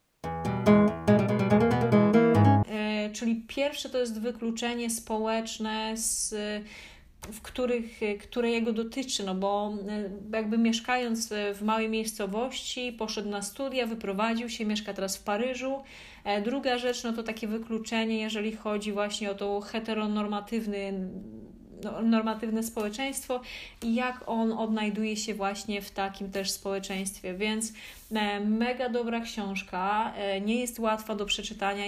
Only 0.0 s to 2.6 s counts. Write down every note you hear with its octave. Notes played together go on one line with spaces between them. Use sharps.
E2
B2 G3
E2 G#3
E2
B2 G#3
G3
B2 G#3
G3
E2 G#3
A#3
B2 B3
A#3
E3 G#3
E3 A#3
G#2 B3
C#4